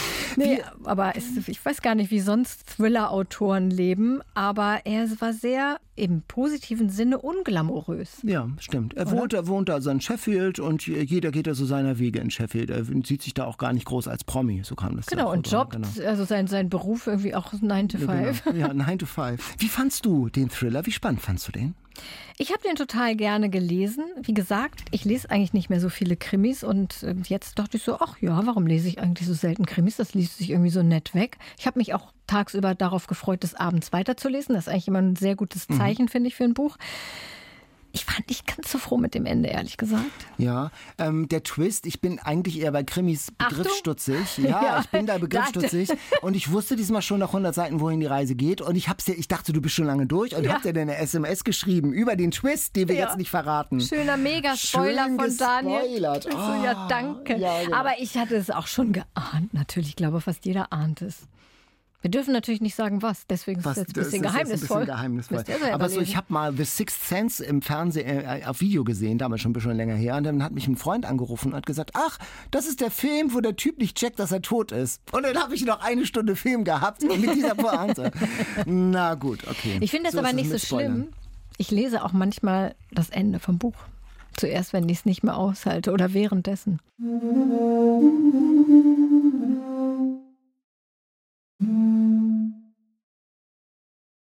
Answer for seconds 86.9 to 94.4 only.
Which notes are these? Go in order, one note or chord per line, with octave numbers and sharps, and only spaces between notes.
A#3
A#3
C4
A#3
D4
D#4
D4
C4
D#4
D4
D#4
D4
D4
D4
D4
D4
C4
A#3
C4
G3
A3